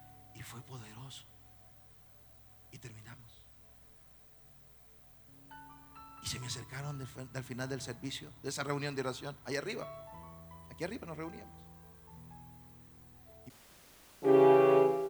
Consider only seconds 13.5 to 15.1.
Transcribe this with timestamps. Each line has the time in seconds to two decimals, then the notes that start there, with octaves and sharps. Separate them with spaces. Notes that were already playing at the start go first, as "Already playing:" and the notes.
14.24 C#3 E3 G4